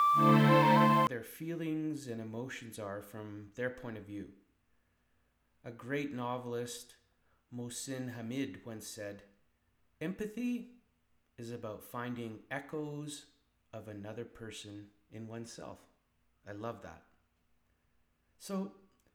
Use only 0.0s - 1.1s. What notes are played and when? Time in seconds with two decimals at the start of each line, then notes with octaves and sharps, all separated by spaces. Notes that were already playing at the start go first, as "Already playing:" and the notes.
Already playing: D6
0.12 D3 A3 E4 A4 C5
0.50 C6
0.62 A#5
0.77 C6